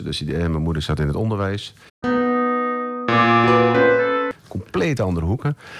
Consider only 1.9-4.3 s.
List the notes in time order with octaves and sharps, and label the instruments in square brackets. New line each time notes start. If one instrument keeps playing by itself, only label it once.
[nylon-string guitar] B3 [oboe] D#4
[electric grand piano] A#2 [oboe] D5
[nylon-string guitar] F#4 B4
[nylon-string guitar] C#4 [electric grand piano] B4 [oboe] C5
[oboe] A4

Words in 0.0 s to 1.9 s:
Dus die, mijn moeder zat in het onderwijs.